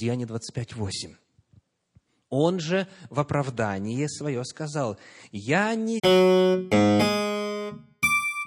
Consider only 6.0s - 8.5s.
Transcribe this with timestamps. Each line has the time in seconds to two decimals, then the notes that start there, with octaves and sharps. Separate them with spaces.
6.04 F#3
6.72 G#2
7.00 G#3
8.03 D6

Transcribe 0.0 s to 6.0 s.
Деяние 25, 8. Он же в оправдание свое сказал, «Я не